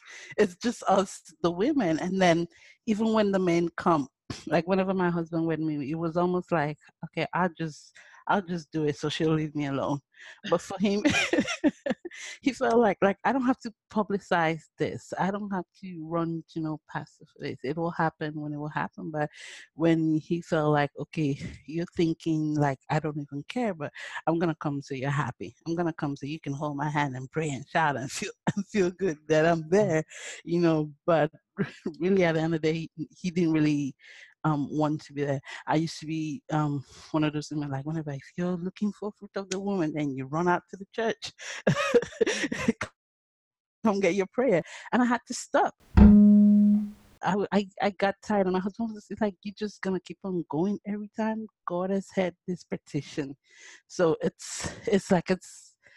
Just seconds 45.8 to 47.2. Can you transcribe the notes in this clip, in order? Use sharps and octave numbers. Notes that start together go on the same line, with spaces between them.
G#3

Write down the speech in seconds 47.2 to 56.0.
I, I, I got tired. And my husband was like, You're just going to keep on going every time God has had this petition. So it's, it's like, it's,